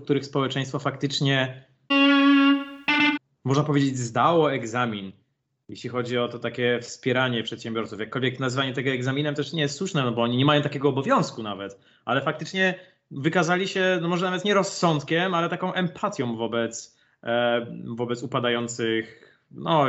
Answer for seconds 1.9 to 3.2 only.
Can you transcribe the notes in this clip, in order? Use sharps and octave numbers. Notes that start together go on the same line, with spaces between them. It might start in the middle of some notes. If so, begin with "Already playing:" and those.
Already playing: C#4
D4
D4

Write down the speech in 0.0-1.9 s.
w których społeczeństwo faktycznie,